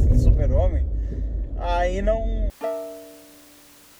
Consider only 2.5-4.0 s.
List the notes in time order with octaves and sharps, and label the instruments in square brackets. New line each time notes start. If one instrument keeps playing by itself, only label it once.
[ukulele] D4 A#4 E5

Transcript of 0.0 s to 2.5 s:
Do super-homem. Aí não.